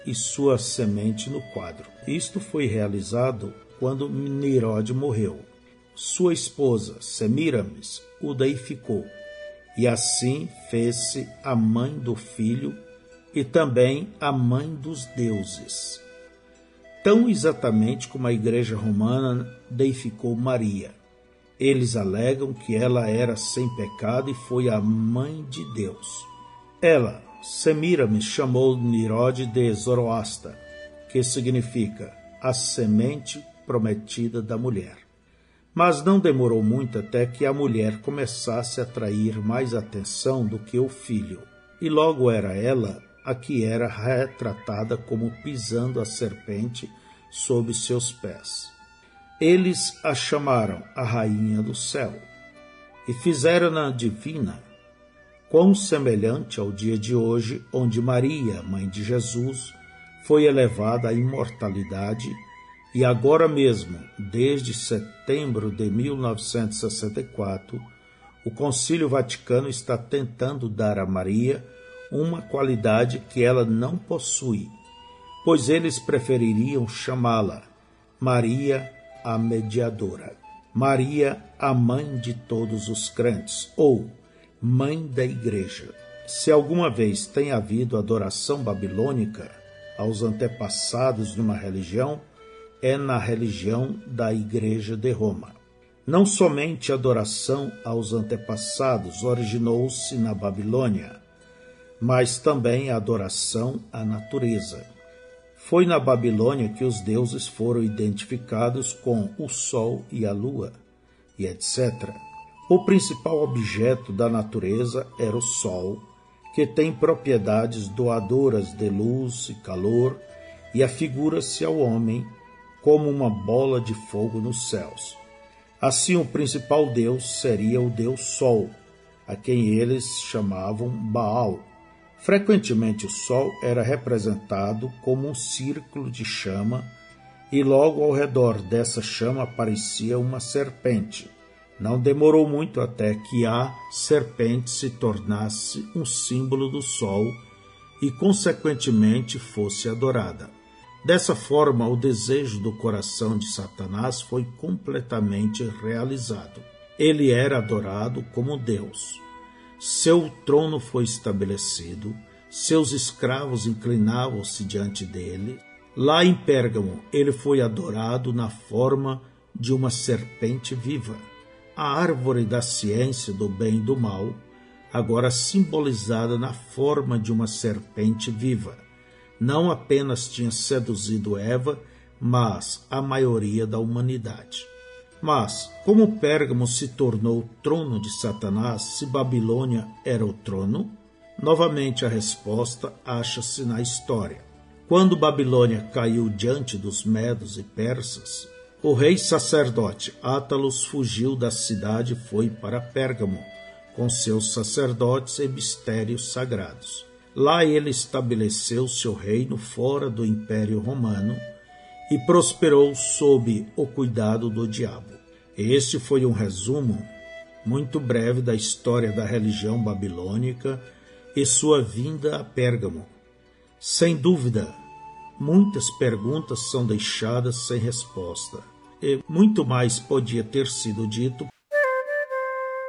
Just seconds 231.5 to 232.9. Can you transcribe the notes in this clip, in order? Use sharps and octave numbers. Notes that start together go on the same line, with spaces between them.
D5
C5
D5
C5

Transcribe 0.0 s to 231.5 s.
e sua semente no quadro. Isto foi realizado quando Nirod morreu. Sua esposa, Semiramis, o deificou e assim fez-se a mãe do filho e também a mãe dos deuses. Tão exatamente como a Igreja Romana deificou Maria. Eles alegam que ela era sem pecado e foi a mãe de Deus. Ela, Semiramis, chamou Nirode de Zoroasta, que significa a semente prometida da mulher. Mas não demorou muito até que a mulher começasse a atrair mais atenção do que o filho, e logo era ela a que era retratada como pisando a serpente sob seus pés. Eles a chamaram a Rainha do Céu e fizeram-na divina, quão semelhante ao dia de hoje, onde Maria, mãe de Jesus, foi elevada à imortalidade e agora mesmo, desde setembro de 1964, o Concílio Vaticano está tentando dar a Maria uma qualidade que ela não possui, pois eles prefeririam chamá-la Maria a Mediadora, Maria a Mãe de todos os crentes, ou Mãe da Igreja. Se alguma vez tem havido adoração babilônica aos antepassados de uma religião, é na religião da Igreja de Roma. Não somente a adoração aos antepassados originou-se na Babilônia, mas também a adoração à natureza. Foi na Babilônia que os deuses foram identificados com o Sol e a Lua, e etc. O principal objeto da natureza era o Sol, que tem propriedades doadoras de luz e calor, e afigura-se ao homem como uma bola de fogo nos céus. Assim, o principal deus seria o deus Sol, a quem eles chamavam Baal. Frequentemente, o Sol era representado como um círculo de chama, e logo ao redor dessa chama aparecia uma serpente. Não demorou muito até que a serpente se tornasse um símbolo do Sol e, consequentemente, fosse adorada. Dessa forma, o desejo do coração de Satanás foi completamente realizado. Ele era adorado como Deus. Seu trono foi estabelecido, seus escravos inclinavam-se diante dele. Lá em Pérgamo, ele foi adorado na forma de uma serpente viva. A árvore da ciência do bem e do mal, agora simbolizada na forma de uma serpente viva não apenas tinha seduzido Eva, mas a maioria da humanidade. Mas, como Pérgamo se tornou o trono de Satanás, se Babilônia era o trono? Novamente a resposta acha-se na história. Quando Babilônia caiu diante dos medos e persas, o rei sacerdote Átalos fugiu da cidade e foi para Pérgamo, com seus sacerdotes e mistérios sagrados. Lá ele estabeleceu seu reino fora do Império Romano e prosperou sob o cuidado do diabo. Este foi um resumo muito breve da história da religião babilônica e sua vinda a Pérgamo. Sem dúvida, muitas perguntas são deixadas sem resposta. E muito mais podia ter sido dito